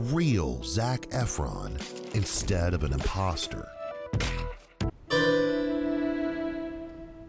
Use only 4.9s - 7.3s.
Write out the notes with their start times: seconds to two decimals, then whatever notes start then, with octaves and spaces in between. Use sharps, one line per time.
5.10 D4 E4 B4 C5 D5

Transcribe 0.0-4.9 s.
real Zac Efron instead of an imposter.